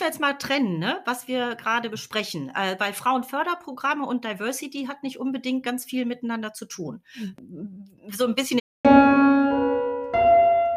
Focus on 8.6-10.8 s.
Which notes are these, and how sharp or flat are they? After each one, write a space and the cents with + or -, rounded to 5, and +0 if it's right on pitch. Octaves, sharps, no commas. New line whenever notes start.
C#4 +0
B4 -25
F5 -40